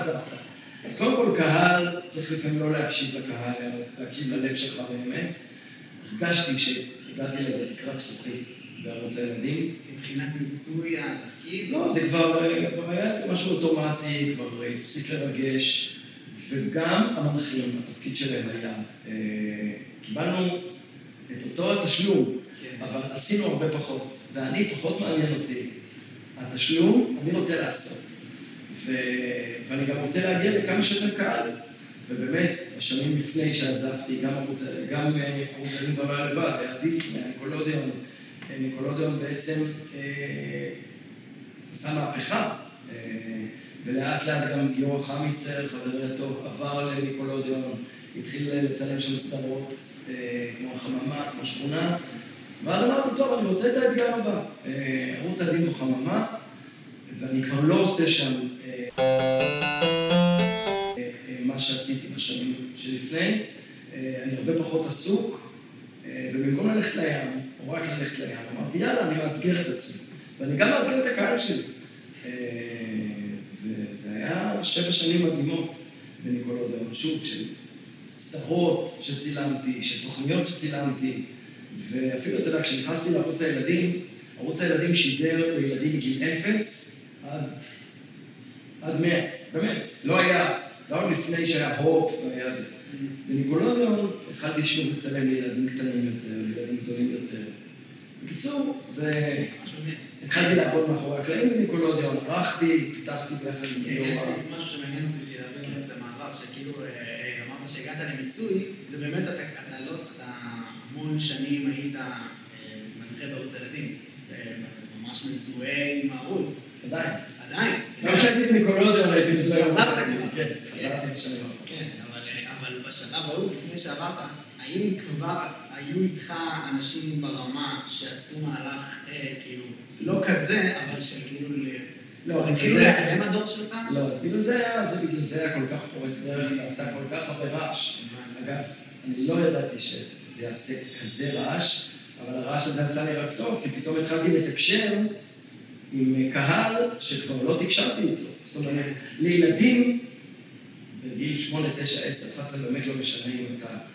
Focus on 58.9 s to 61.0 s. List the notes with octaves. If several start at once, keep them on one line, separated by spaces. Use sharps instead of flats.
C3
C3
D3
D3
E3
F3
A3
G3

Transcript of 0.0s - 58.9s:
עזבת? אז קודם כל, קהל, צריך לפעמים לא להקשיב לקהל, אלא להקשיב ללב שלך באמת. הרגשתי שהגעתי לאיזה תקרת זכוכית בערוץ הילדים, מבחינת מיצוי התפקיד? לא, זה כבר, אה, כבר היה איזה משהו אוטומטי, כבר אה, הפסיק לרגש, וגם המנחים, התפקיד שלהם היה, אה, קיבלנו את אותו התשלום, כן. אבל עשינו הרבה פחות, ואני, פחות מעניין אותי. התשלום, אני רוצה לעשות. ו... ואני גם רוצה להגיע לכמה שיותר קהל. ובאמת, בשנים לפני שעזבתי, גם ערוץ, גם אה, ערוץ הילדים כבר לא לבד, היה דיסני, היה ניקולודיון. אה, בעצם אה, עשה מהפכה, אה, ולאט לאט גם גיורא חמיצר, חברי הטוב, עבר לניקולודיון, התחיל לצלם שם סדרות אה, כמו החממה, כמו שכונה, ואז אמרתי, טוב, אני רוצה את האתגר הבא. אה, ערוץ הילדים הוא חממה, ואני כבר לא עושה שם